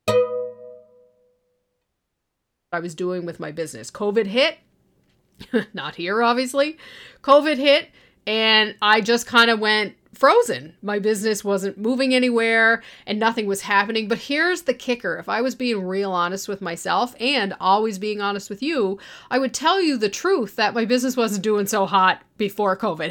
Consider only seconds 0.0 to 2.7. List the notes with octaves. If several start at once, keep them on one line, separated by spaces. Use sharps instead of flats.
B4 D#5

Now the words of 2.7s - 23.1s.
I was doing with my business. COVID hit, not here, obviously. COVID hit, and I just kind of went, frozen. My business wasn't moving anywhere and nothing was happening. But here's the kicker if I was being real honest with myself and always being honest with you, I would tell you the truth that my business wasn't doing so hot before COVID